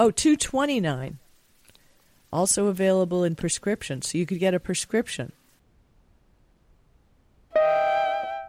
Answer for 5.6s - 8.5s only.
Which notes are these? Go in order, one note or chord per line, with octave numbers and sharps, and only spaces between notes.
D#5 E5 G5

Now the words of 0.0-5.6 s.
Oh, two twenty nine. Also available in prescription, so you could get a prescription